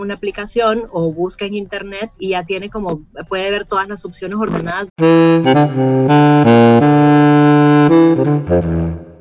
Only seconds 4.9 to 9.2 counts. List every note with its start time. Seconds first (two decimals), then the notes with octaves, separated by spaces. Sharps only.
5.01 E3
5.45 C3
5.54 D3
5.72 C3
6.08 D3
6.44 A#2
6.81 D3
7.89 E3
8.16 C3
8.25 D3
8.49 F2
8.62 E2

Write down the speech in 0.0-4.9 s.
una aplicación o busca en internet y ya tiene como, puede ver todas las opciones ordenadas